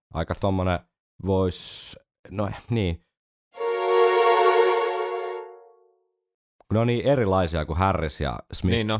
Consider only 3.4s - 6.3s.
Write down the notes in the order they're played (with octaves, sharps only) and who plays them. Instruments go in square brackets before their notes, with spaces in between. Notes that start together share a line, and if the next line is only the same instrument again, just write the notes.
[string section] F#4 A4 A#4 C#5 F5